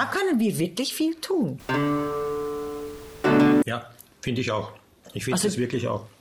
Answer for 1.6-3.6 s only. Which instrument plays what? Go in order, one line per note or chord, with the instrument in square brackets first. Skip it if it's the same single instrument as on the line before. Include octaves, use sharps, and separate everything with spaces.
[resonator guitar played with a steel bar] C3
D3
[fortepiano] B2 A3 D4 F#4 [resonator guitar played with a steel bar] D3 F#3
[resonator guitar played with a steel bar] D3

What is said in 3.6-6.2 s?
Ja, Finde ich auch. Ich finde also, es wirklich auch.